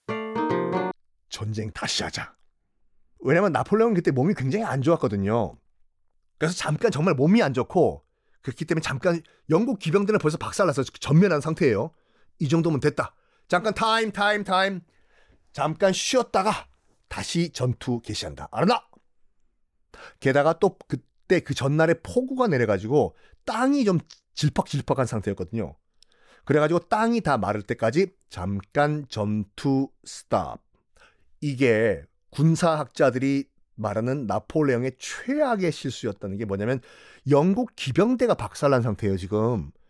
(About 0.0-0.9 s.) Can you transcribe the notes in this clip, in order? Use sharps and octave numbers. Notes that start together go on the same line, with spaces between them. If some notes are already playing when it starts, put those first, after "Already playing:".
A3 D5 F5
A#3 D#4
C3 F3
F#3 A#3 D4